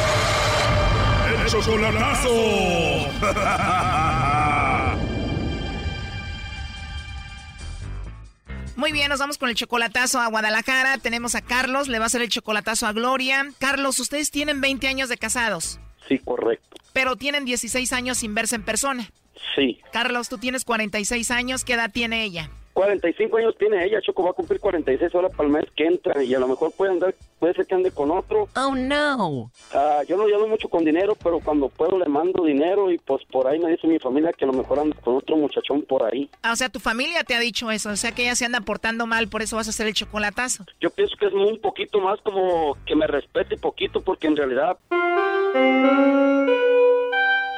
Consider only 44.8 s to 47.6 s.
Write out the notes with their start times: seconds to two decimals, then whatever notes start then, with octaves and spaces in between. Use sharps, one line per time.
44.92 F4
45.17 G4
45.54 C4
45.84 C#4
46.47 B4
47.13 G5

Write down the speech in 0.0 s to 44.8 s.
El chocolatazo. Muy bien, nos vamos con el chocolatazo a Guadalajara. Tenemos a Carlos, le va a hacer el chocolatazo a Gloria. Carlos, ustedes tienen 20 años de casados, Sí, correcto. pero tienen 16 años sin verse en persona. Sí. Carlos, tú tienes 46 años, ¿qué edad tiene ella? 45 años tiene ella, Choco, va a cumplir 46 horas para el mes que entra y a lo mejor puede andar, puede ser que ande con otro. Oh, no. Ah, yo no llamo mucho con dinero, pero cuando puedo le mando dinero y pues por ahí me dice mi familia que a lo mejor anda con otro muchachón por ahí. Ah, o sea, tu familia te ha dicho eso, o sea que ella se anda portando mal, por eso vas a hacer el chocolatazo. Yo pienso que es un poquito más como que me respete poquito porque en realidad